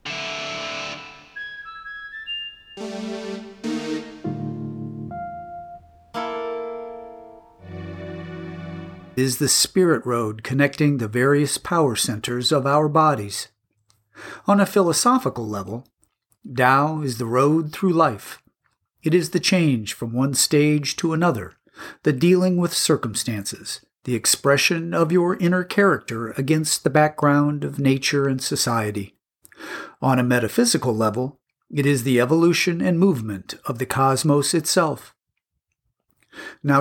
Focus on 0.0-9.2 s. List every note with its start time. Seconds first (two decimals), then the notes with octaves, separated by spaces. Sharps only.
0.06 D3 E4
1.35 G#6
1.64 E6
1.84 G#6
2.11 A6
2.26 F7
2.77 G3 A3
3.64 D#3 A3 A#3 D#4
4.24 A2 D3 G3 A3 D#4 F4
5.07 E2 F5
6.14 A#3 E4 A4
7.57 F#2 E3 F#4 D5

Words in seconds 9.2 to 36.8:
is the spirit road connecting the various power centers of our bodies. On a philosophical level, Tao is the road through life. It is the change from one stage to another, the dealing with circumstances, the expression of your inner character against the background of nature and society. On a metaphysical level, it is the evolution and movement of the cosmos itself. Now